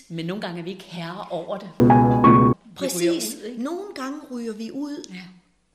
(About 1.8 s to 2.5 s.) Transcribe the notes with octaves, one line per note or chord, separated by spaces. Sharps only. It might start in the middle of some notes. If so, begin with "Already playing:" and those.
Already playing: C#2 B2
G#5
C#2 B2 C#6